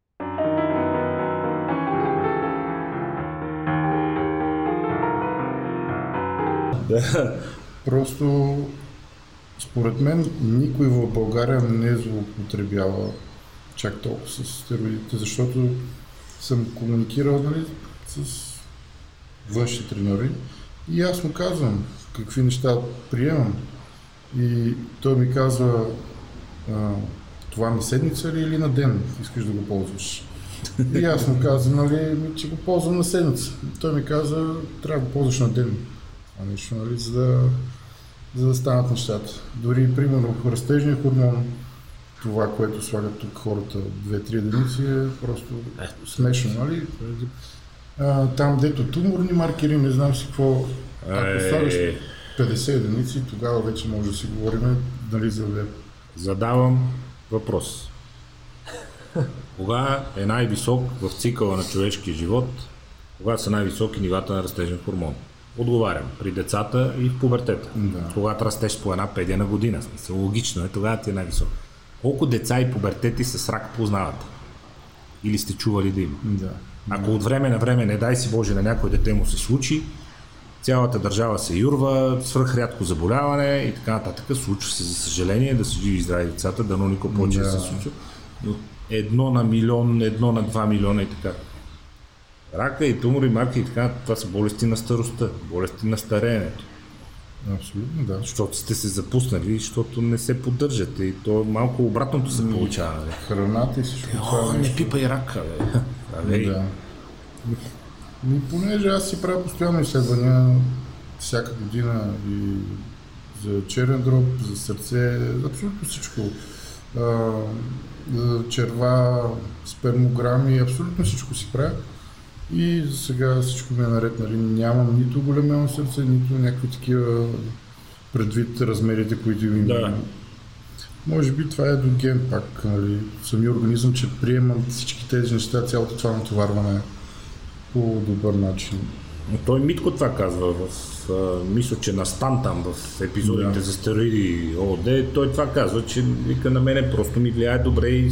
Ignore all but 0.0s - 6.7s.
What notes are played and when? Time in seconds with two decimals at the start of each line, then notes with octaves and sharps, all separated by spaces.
0.20 F#2 D4
0.38 D#4
0.44 D#3
0.57 E4
0.70 F#2
0.76 B3
0.94 D#3 B3
1.19 F#2 B3
1.44 D#3 A#3
1.68 E3 C#4
1.87 G4
1.93 C#2
2.00 G#4
2.05 G4
2.18 C#2
2.24 A4
2.42 C#3 A4
2.67 E3
2.92 C#2
3.17 D#2
3.42 D#3
3.67 D#2
3.84 G4
3.91 D#3 G#4
4.16 D#2 G4
4.40 D#3 G4
4.66 F3 G#4
4.84 A4
4.89 C2
5.03 A#4
5.15 C2
5.21 B4
5.39 C3
5.64 F3
5.89 C2
6.14 F#2 B4
6.38 D#3 G#4
6.46 G4
6.54 G#4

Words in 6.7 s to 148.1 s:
да. Просто, според мен, никой в България не злоупотребява чак толкова с стероидите, защото съм комуникирал нали, с външни треньори и аз му казвам какви неща приемам. И той ми казва, а, това на седмица ли или на ден искаш да го ползваш? И аз му казвам, нали, че го ползвам на седмица. Той ми каза, трябва да го ползваш на ден. Това нещо, нали, за да, за да станат нещата. Дори, примерно, растежния хормон, това, което слагат тук хората 2-3 единици е просто смешно, нали? А, там, дето туморни маркери, не знам си какво, ако слагаш Е, 50 единици, тогава вече може да си говорим нали, за лев. задавам въпрос. Кога е най-висок в цикъла на човешкия живот, кога са най-високи нивата на растежен хормон? Отговарям, при децата и в пубертета. Да. Когато растеш по една педена година, смисъл, логично е, тогава ти е най-висок. Колко деца и пубертети с рак познавате? Или сте чували да има? Да. Ако от време на време, не дай си Боже, на някой дете му се случи, цялата държава се юрва, свръхрядко заболяване и така нататък. Случва се, за съжаление, да са живи и здрави децата, да но никой повече Да. се случва. Но едно на милион, едно на два милиона и така. Рака и тумори, марки и така, това са болести на старостта, болести на стареенето. Абсолютно, да. Защото сте се запуснали, защото не се поддържате и то малко обратното се получава. Нали? Храната и всичко О, това не пипай рака, бе. Абе, Да. Ми, понеже аз си правя постоянно изследвания всяка година и за черен дроб, за сърце, абсолютно всичко. А, за черва, спермограми, абсолютно всичко си правя. И за сега всичко ми е наред, нали? Нямам нито големено сърце, нито някакви такива предвид размерите, които имам. Да. Може би това е до ген пак, нали, самия организъм, че приемам всички тези неща, цялото това натоварване по добър начин. Но той Митко това казва в, а, мисля, че на Стан там в епизодите Да. за стероиди ООД, той това казва, че вика на мене просто ми влияе добре и